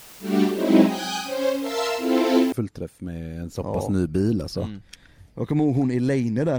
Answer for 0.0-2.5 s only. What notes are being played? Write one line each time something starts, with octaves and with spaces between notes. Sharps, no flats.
G3 A3 D4 F#4 G4
F#3 G#3 C4 D#4 E4
G5 G#5 D#6 F#6 G6
C#4 C5
A#4 E5 F5 A5 C6 E6
C4 E4 F4 A4